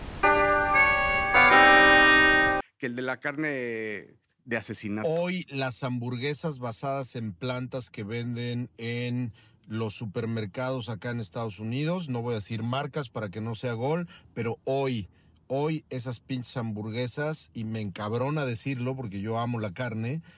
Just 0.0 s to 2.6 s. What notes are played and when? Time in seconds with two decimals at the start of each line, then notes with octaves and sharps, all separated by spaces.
0.23 D4 G4
0.75 C#5
1.34 B3 C#5 F5 D6
1.50 G3 C4 D#4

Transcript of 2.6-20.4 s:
que el de la carne de asesinato. Hoy las hamburguesas basadas en plantas que venden en los supermercados acá en Estados Unidos, no voy a decir marcas para que no sea gol, pero hoy hoy esas pinches hamburguesas, y me encabrona decirlo porque yo amo la carne,